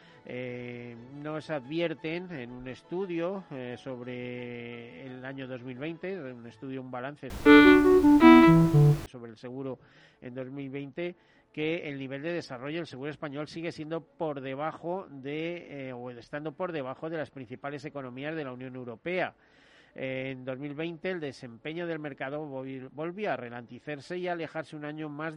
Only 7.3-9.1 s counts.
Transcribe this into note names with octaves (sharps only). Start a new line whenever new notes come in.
D4 A4
F#4
F#4
D4
B3 E4
E3
D3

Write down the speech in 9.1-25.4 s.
sobre el seguro en 2020, que el nivel de desarrollo del seguro español sigue siendo por debajo de, o estando por debajo de las principales economías de la Unión Europea. En 2020 el desempeño del mercado volvió a ralentizarse y a alejarse un año más